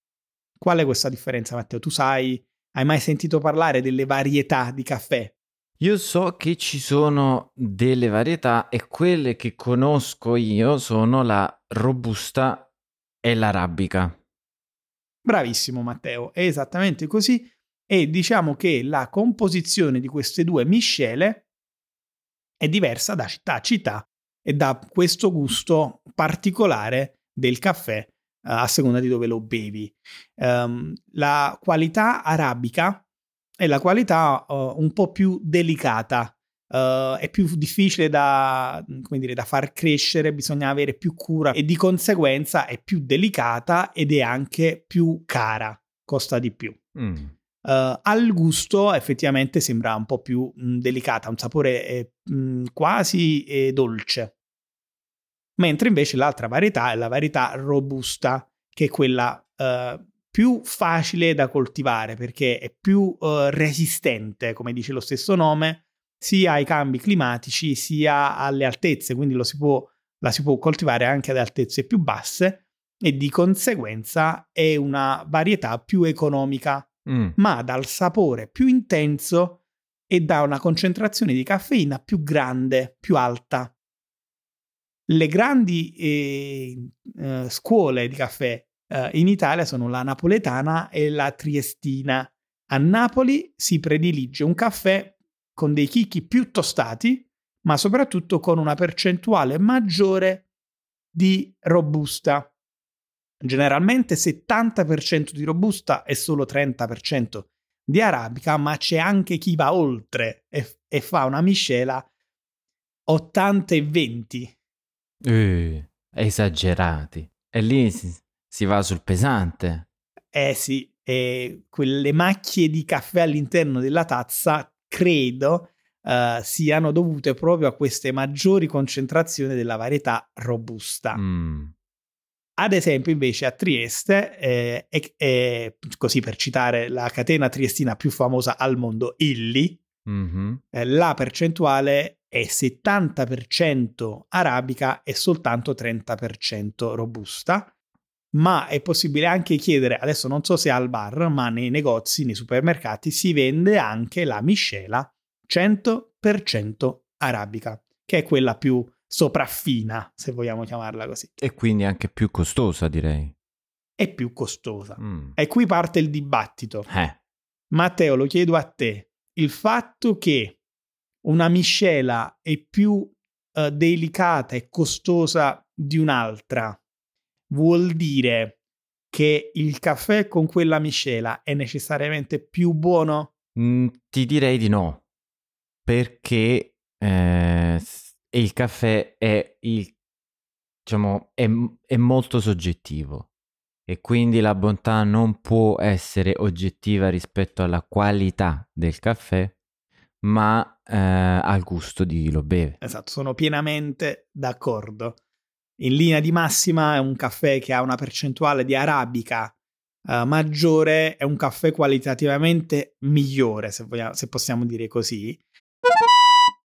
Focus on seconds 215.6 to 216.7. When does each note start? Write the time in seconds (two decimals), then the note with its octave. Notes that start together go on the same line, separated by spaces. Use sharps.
215.84 B4
215.90 F5
215.96 A5
216.01 A#4
216.07 B5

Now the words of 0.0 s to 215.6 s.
Qual è questa differenza, Matteo? Tu sai, hai mai sentito parlare delle varietà di caffè? Io so che ci sono delle varietà e quelle che conosco io sono la robusta e l'arabica. Bravissimo Matteo, è esattamente così e diciamo che la composizione di queste due miscele è diversa da città a città e da questo gusto particolare del caffè uh, a seconda di dove lo bevi. Um, la qualità arabica è la qualità uh, un po' più delicata, Uh, è più difficile da, dire, da, far crescere, bisogna avere più cura e di conseguenza è più delicata ed è anche più cara, costa di più. Mm. Uh, al gusto effettivamente sembra un po' più mh, delicata, un sapore eh, mh, quasi eh, dolce. Mentre invece l'altra varietà è la varietà robusta, che è quella uh, più facile da coltivare perché è più uh, resistente, come dice lo stesso nome, sia ai cambi climatici sia alle altezze, quindi si può, la si può coltivare anche ad altezze più basse e di conseguenza è una varietà più economica, mm. ma dal sapore più intenso e da una concentrazione di caffeina più grande, più alta. Le grandi eh, eh, scuole di caffè eh, in Italia sono la napoletana e la triestina. A Napoli si predilige un caffè con dei chicchi più tostati, ma soprattutto con una percentuale maggiore di robusta. Generalmente 70% di robusta e solo 30% di arabica, ma c'è anche chi va oltre e, e fa una miscela 80 e 20 Uh, esagerati. E lì si, si, va sul pesante. Eh sì, e quelle macchie di caffè all'interno della tazza, credo, uh, siano dovute proprio a queste maggiori concentrazioni della varietà robusta. Mm. Ad esempio, invece, a Trieste, eh, è, così per citare la catena triestina più famosa al mondo, Illy, mm-hmm. eh, la percentuale è 70% arabica e soltanto 30% robusta. Ma è possibile anche chiedere, adesso non so se al bar, ma nei negozi, nei supermercati si vende anche la miscela 100% arabica, che è quella più sopraffina, se vogliamo chiamarla così. E quindi anche più costosa, direi. È più costosa. Mm. E qui parte il dibattito. Eh. Matteo, lo chiedo a te. Il fatto che una miscela è più uh, delicata e costosa di un'altra, vuol dire che il caffè con quella miscela è necessariamente più buono? Mm, ti direi di no, perché eh, il caffè è, il, diciamo, è, è molto soggettivo e quindi la bontà non può essere oggettiva rispetto alla qualità del caffè ma eh, al gusto di chi lo beve. Esatto, sono pienamente d'accordo. In linea di massima è un caffè che ha una percentuale di arabica eh, maggiore, è un caffè qualitativamente migliore, se, vogliamo, se possiamo dire così,